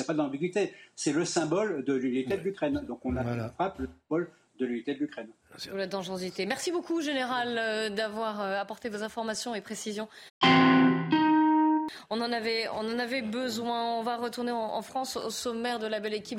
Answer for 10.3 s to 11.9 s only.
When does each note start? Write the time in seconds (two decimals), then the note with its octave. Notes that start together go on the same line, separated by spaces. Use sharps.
10.43 E3 C4 F#4 G4 G5 C6
11.12 D#4